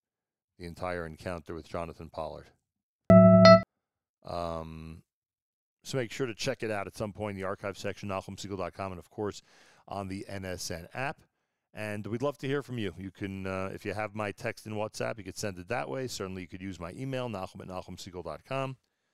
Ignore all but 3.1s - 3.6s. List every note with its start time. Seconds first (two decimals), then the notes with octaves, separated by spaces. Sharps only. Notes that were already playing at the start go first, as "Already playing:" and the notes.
Already playing: A2 F#3 E5
3.45 E5